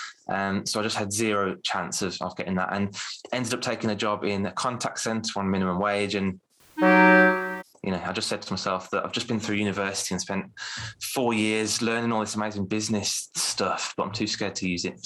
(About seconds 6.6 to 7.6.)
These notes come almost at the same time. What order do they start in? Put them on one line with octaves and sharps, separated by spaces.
D#4 F#3 G4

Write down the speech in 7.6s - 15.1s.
you know, I just said to myself that I've just been through university and spent four years learning all this amazing business stuff, but I'm too scared to use it.